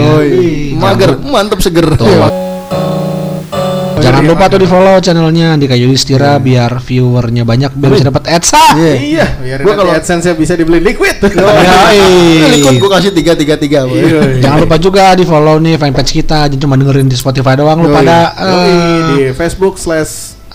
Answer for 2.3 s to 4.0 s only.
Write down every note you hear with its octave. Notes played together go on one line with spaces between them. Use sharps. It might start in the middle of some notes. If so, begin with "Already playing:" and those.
Already playing: F#3 C#4
G2 D#3 F#3
G2 D3 F#3 D4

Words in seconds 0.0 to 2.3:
Yoi. mager Jangan- mantep seger Tuh, Iya.